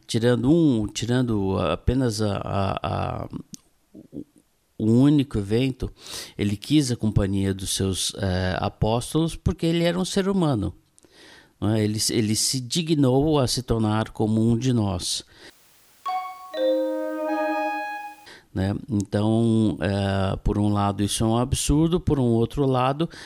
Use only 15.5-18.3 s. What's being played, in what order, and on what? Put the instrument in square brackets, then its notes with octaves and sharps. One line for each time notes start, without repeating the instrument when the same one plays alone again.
[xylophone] F#5 C#6
[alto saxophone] D#4 [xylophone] C5 D#5
[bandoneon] G#5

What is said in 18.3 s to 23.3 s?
Né? Então, é, por um lado, isso é um absurdo, por um outro lado,